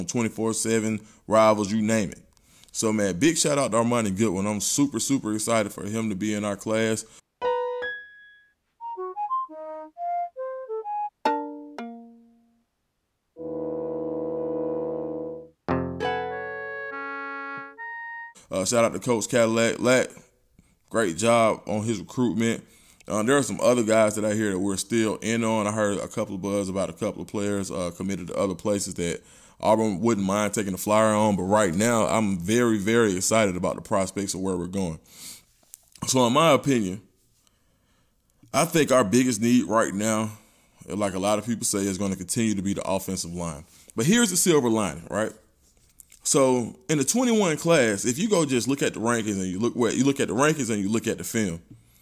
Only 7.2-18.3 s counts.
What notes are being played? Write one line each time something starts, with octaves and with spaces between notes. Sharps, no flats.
B4 A#5
G#6
A#5
F#4
G#5
C6
D#4
F5
C5
A4
G#5
D4 A#4 A5
A#3
D#2 D#4 E4 B4
F2 C3
A4 B4 F#5 G#5
C#5
C#4
A#5